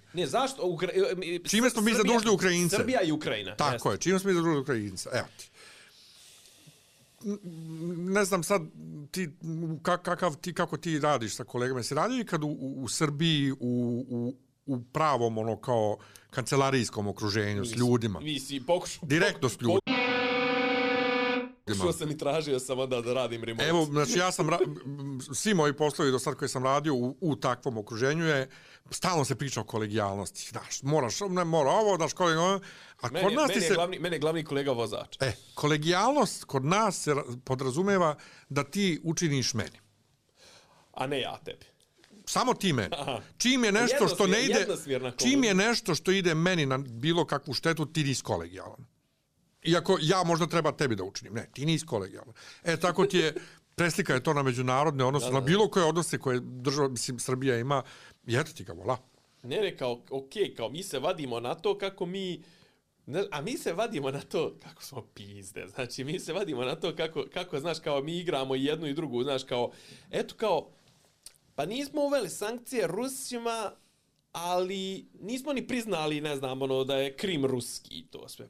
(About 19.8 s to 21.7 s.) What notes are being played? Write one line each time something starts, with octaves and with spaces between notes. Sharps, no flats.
B3 C4